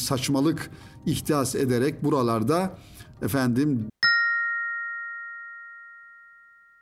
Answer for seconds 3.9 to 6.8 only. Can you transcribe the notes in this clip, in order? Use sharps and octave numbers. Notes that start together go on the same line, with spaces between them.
F6 A#6